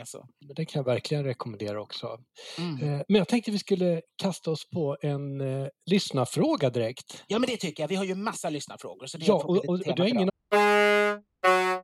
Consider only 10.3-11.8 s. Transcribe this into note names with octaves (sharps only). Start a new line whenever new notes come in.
G#3
F#3